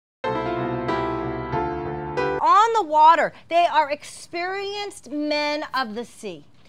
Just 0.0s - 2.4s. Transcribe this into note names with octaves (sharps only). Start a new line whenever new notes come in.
C2 B2 A4 C5
E4
F4
C2 B2
C2 B2 E4 G4
C2 B2
D2 D3 F4 A4
D2 D3
D3 G4 B4